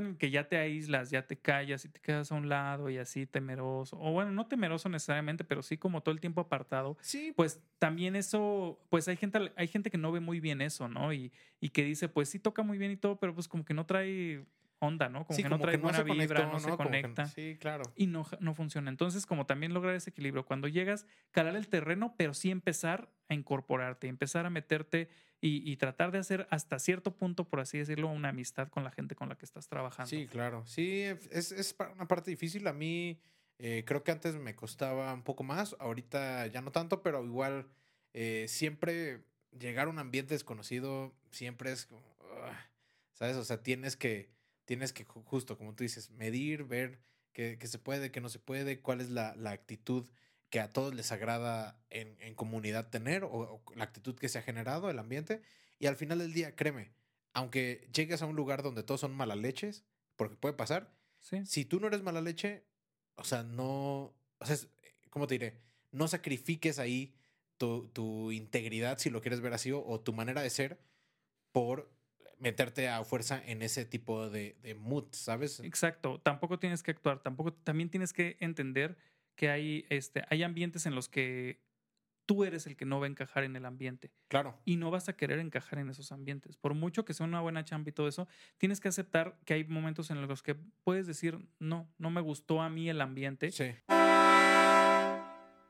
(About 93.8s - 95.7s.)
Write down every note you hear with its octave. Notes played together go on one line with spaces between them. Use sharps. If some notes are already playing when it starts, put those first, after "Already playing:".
G3 C#4 E4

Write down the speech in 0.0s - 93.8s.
en el que ya te aíslas, ya te callas y te quedas a un lado y así temeroso, o bueno, no temeroso necesariamente, pero sí como todo el tiempo apartado, Sí, pues también eso, pues hay gente, hay gente que no ve muy bien eso, ¿no? Y, y que dice, pues sí toca muy bien y todo, pero pues como que no trae onda, ¿no? Como sí, que no trae buena se vibra, conectó, no se que- conecta. sí, claro. y no, no funciona. Entonces, como también lograr ese equilibrio, cuando llegas, calar el terreno, pero sí empezar a incorporarte, empezar a meterte y, y tratar de hacer hasta cierto punto, por así decirlo, una amistad con la gente con la que estás trabajando. Sí, claro. Sí, es, es una parte difícil. A mí, Eh, creo que antes me costaba un poco más, ahorita ya no tanto, pero igual eh, siempre llegar a un ambiente desconocido siempre es como, ugh, ¿sabes? O sea, tienes que, tienes que ju- justo, como tú dices, medir, ver qué, qué se puede, qué no se puede, cuál es la, la actitud que a todos les agrada en, en comunidad tener o, o la actitud que se ha generado, el ambiente. Y al final del día, créeme, aunque llegues a un lugar donde todos son mala leches, porque puede pasar, Sí. si tú no eres mala leche, o sea, no, o sea, es- ¿cómo te diré? No sacrifiques ahí tu, tu integridad, si lo quieres ver así, o, o tu manera de ser por meterte a fuerza en ese tipo de, de mood, ¿sabes? Exacto, tampoco tienes que actuar, tampoco también tienes que entender que hay este hay ambientes en los que tú eres el que no va a encajar en el ambiente Claro, y no vas a querer encajar en esos ambientes. Por mucho que sea una buena chamba y todo eso, tienes que aceptar que hay momentos en los que puedes decir, "No, no me gustó a mí el ambiente sí,